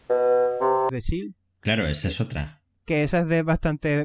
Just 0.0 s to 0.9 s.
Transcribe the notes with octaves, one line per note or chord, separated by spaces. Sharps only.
B2
C3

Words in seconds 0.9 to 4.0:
de S.H.I.E.L.D. Claro, esa es otra. Que esa es de bastante